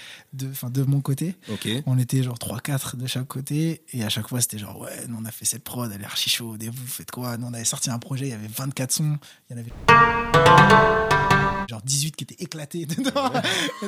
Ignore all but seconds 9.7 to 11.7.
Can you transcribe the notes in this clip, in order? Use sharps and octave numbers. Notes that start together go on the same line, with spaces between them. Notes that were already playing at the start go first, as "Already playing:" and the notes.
A#3
E3
F3
G3
A3
G3
G3